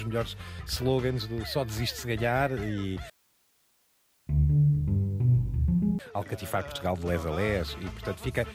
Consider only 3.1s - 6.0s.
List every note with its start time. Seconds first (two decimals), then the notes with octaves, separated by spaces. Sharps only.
4.29 D2
4.49 D3
4.74 D#1
4.87 G2
5.20 B2
5.34 G#1
5.54 D1
5.68 F3
5.82 G#3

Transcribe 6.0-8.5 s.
alcatifar Portugal de les a les. E portanto fica,